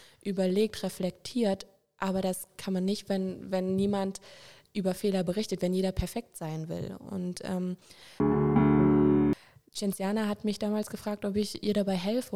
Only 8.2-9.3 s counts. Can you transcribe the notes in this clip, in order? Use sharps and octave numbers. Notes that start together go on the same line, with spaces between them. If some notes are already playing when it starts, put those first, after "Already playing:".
Already playing: D2 F#3 G#4
D3
D2
F#3